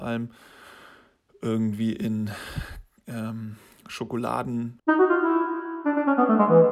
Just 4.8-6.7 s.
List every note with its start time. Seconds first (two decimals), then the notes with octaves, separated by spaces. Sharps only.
4.88 D#4
4.99 F#4
5.09 F4
5.21 E4
5.86 D4
5.97 D4
6.07 C#4
6.18 B3
6.29 A3
6.39 G#3
6.50 E3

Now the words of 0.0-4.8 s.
allem irgendwie in ähm, Schokoladen,